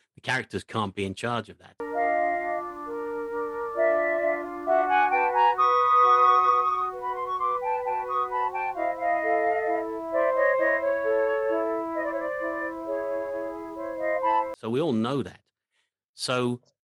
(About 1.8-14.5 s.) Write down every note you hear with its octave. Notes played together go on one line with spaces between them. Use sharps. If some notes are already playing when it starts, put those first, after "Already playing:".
Already playing: D4 A#4
F4 D#5 F5
D4
A#4
D4
F4 D5 E5
D4
F#4 E5 F#5
F#5 G#5
B4 G5 A5
G#5 A#5
B4 C#6 D#6
F#4
F#4
B4
B5
C6
C#6
B4 C6 D6
G5 A5
F#4 G5 A5
C#6 D#6
C5 A5 B5
G5 A5
E4 D#5 F5
D#5 F5
A4
E4
C5 D5 E5
C#5 D#5
E4 C#5 D#5
C#5
A4
E4
C5 D#5
D5
C#5
D5
E4
G#4 C#5
E4
C5 C#5
D#5 F5
E4 A5 B5